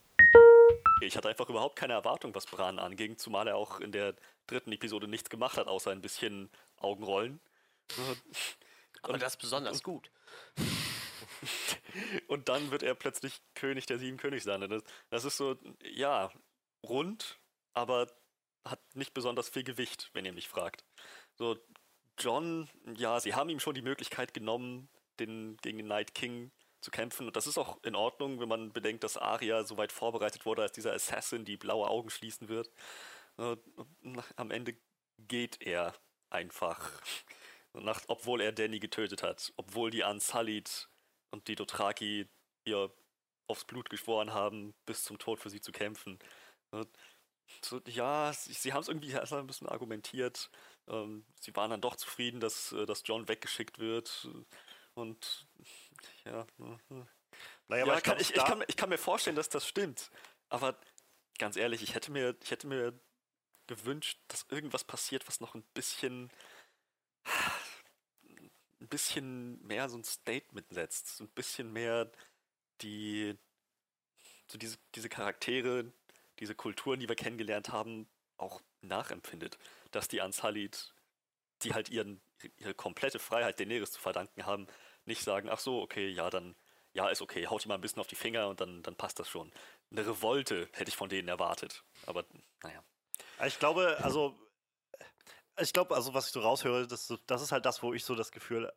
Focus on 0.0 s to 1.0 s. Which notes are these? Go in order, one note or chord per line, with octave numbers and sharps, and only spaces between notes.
A#6
A#4
E6